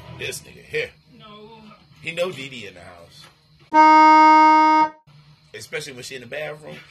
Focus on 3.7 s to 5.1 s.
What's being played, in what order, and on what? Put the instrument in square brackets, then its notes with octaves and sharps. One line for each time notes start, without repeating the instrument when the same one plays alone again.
[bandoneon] D#4